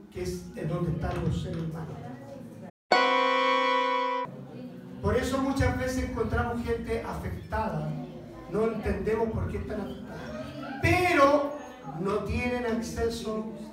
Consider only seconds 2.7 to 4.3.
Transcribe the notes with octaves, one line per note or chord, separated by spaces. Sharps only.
C4 B4 F#5 C#6